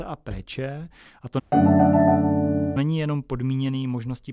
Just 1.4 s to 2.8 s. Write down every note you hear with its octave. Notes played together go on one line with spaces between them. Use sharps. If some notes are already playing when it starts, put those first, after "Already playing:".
F#2 D3 A3 D5 F#5
E5 A5
D5 F#5
E5 A5
D5 F#5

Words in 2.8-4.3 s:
není jenom podmíněný možností